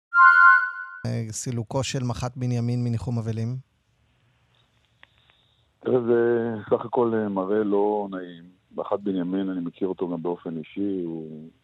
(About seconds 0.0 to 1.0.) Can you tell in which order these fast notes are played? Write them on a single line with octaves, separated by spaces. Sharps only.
F6 C6 F#6